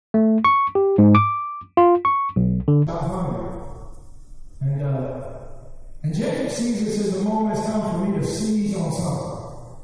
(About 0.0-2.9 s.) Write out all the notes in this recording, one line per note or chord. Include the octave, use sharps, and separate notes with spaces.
A3
C#6
G4
G#2
D6
F4
C#6
B1
D3